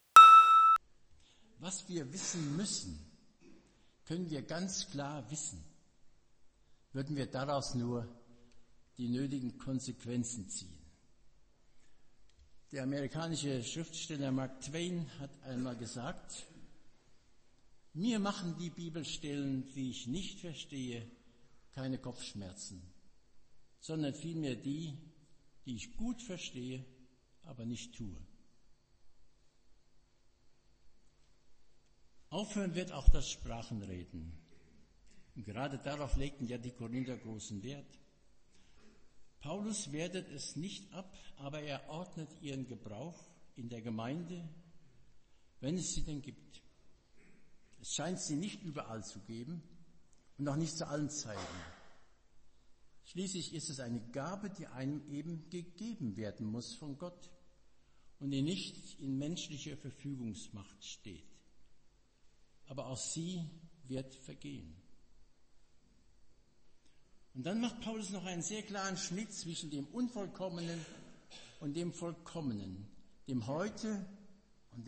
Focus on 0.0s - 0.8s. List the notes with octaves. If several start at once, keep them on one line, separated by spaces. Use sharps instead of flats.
E6